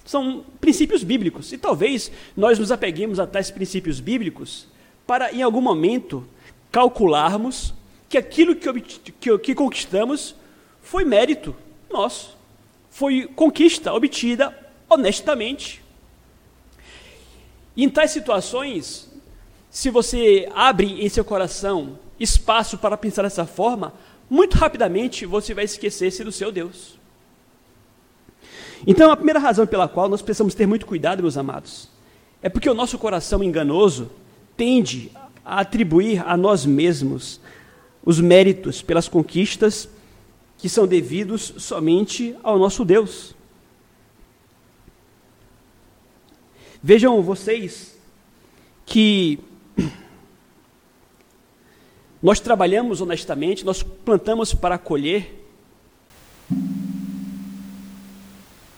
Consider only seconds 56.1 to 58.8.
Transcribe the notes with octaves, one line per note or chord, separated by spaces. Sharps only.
F3 G3 C4 C#4